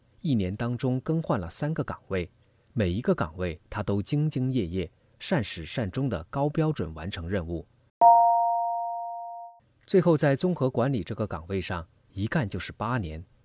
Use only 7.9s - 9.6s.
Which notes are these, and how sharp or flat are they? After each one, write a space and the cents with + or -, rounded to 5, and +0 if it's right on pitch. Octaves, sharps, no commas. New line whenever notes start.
F5 +0 A#5 +0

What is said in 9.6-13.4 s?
最后在综合管理这个岗位上一干就是八年，